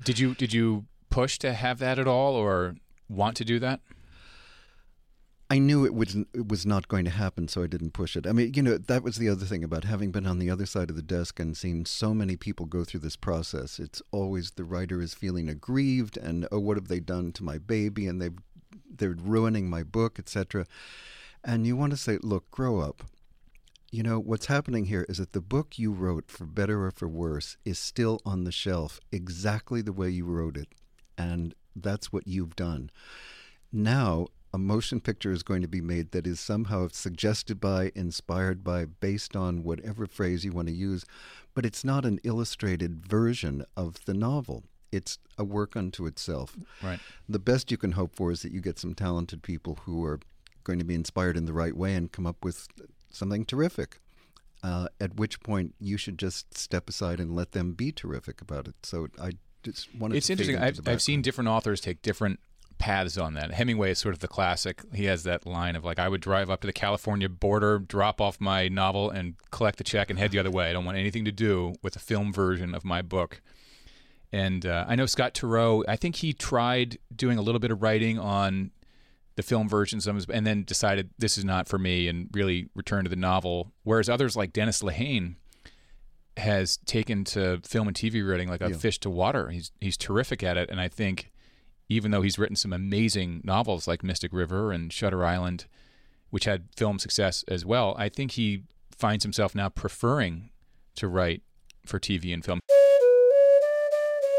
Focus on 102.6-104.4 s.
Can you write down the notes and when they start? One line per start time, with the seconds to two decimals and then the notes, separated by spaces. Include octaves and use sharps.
102.69 C#5
103.00 B4
103.30 C#5
103.61 D5
103.91 D5
104.21 C#5